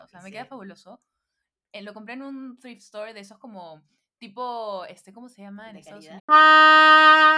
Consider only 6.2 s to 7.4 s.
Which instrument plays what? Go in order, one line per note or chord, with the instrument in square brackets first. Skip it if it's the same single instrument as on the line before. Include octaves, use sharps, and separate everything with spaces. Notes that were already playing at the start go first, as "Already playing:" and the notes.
[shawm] D#4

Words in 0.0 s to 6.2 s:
O sea, me queda fabuloso. Eh, lo compré en un thrift store de esos como, tipo, este, ¿cómo se llama en ¿De Estados caridad?